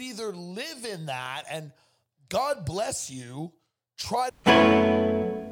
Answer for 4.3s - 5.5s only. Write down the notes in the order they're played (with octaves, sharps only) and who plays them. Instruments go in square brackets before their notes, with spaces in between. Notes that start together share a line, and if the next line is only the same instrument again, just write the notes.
[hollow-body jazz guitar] F#2 A3 B3 E4 B4 C#5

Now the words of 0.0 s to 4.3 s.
either live in that and God bless you, try